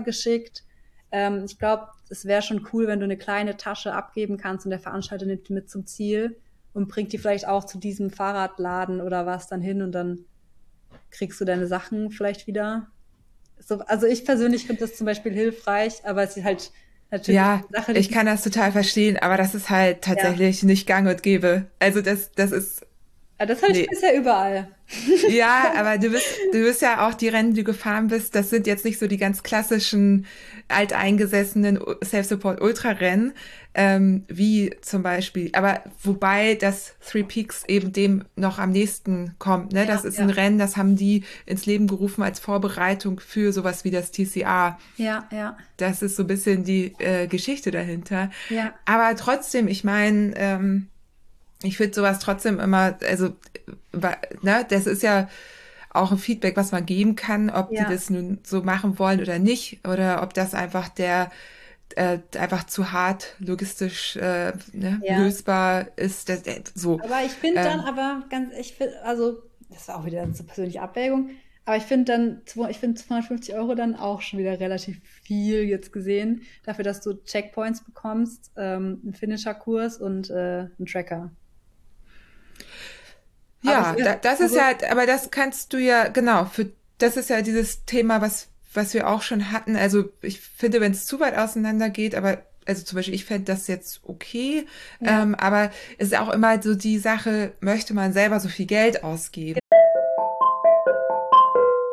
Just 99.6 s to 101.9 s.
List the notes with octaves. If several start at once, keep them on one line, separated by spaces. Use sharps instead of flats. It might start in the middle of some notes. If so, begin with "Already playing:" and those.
E5
C5
A5
C6
E5
C5
A5
C6
B4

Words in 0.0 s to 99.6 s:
geschickt. Ähm, ich glaube, es wäre schon cool, wenn du eine kleine Tasche abgeben kannst und der Veranstalter nimmt die mit zum Ziel und bringt die vielleicht auch zu diesem Fahrradladen oder was dann hin und dann kriegst du deine Sachen vielleicht wieder. So, also ich persönlich finde das zum Beispiel hilfreich, aber es ist halt natürlich ja, Sache, ich kann das total verstehen, aber das ist halt tatsächlich ja. nicht gang und gäbe. Also das, das ist ja, das ich nee. bisher überall. Ja, aber du bist, du bist ja auch die Rennen, die du gefahren bist, das sind jetzt nicht so die ganz klassischen alteingesessenen Self-Support-Ultra-Rennen, ähm, wie zum Beispiel, aber wobei das Three Peaks eben dem noch am nächsten kommt. Ne? Ja, das ist ja. ein Rennen, das haben die ins Leben gerufen als Vorbereitung für sowas wie das TCA. Ja, ja. Das ist so ein bisschen die äh, Geschichte dahinter. Ja. Aber trotzdem, ich meine, ähm, ich finde sowas trotzdem immer, also, ne, das ist ja auch ein Feedback, was man geben kann, ob ja. die das nun so machen wollen oder nicht, oder ob das einfach der äh, einfach zu hart logistisch äh, ne, ja. lösbar ist. Das, äh, so. Aber ich finde ähm, dann aber ganz, ich finde, also, das war auch wieder eine persönliche Abwägung, aber ich finde dann, ich finde 250 Euro dann auch schon wieder relativ viel jetzt gesehen, dafür, dass du Checkpoints bekommst, ähm, einen Finisher-Kurs und äh, einen Tracker. Ja, da, das ist also, ja, aber das kannst du ja, genau, für, das ist ja dieses Thema, was, was wir auch schon hatten. Also ich finde, wenn es zu weit auseinander geht, aber also zum Beispiel, ich fände das jetzt okay, ja. ähm, aber es ist auch immer so die Sache, möchte man selber so viel Geld ausgeben?